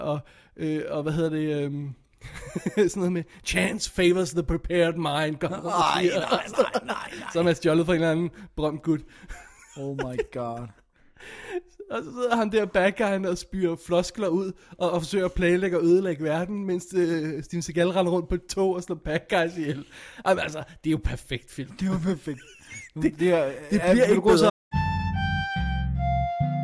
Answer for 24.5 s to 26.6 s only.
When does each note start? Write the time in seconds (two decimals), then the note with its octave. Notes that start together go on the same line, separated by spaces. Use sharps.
24.73 G1 F2 D3 G3 A5
25.15 G5
25.56 C2 C3 F3
25.97 F5
26.40 D3 F3 B3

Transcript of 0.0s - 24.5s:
Og, øh, og hvad hedder det, øh, sådan noget med, chance favors the prepared mind. Nej, Nej, nej, nej, nej, nej. Som er stjålet fra en eller anden berømt gut. Oh my god. Og så sidder han der bad guyen og spyrer floskler ud, og, og forsøger at planlægge og ødelægge verden, mens øh, Steven Seagal render rundt på et tog og slår bad guys ihjel. Jamen, altså, det er jo perfekt film. Det var perfekt. Det, det, er, det bliver er, ikke gå så bedre.